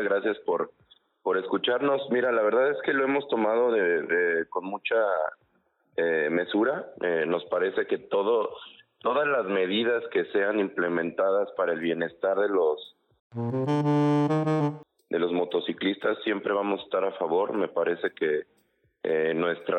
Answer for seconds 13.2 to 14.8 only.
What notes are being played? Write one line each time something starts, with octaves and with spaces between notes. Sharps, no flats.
A#2
C3
D3
D3
D#3
D#3
D3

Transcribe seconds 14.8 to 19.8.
de los motociclistas siempre vamos a estar a favor. Me parece que eh, nuestra